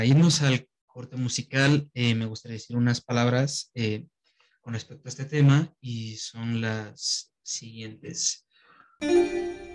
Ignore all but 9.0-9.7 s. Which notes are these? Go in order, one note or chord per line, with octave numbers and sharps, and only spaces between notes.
D4
F4
G4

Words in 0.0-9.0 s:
irnos al corte musical, eh, me gustaría decir unas palabras eh, con respecto a este tema y son las siguientes.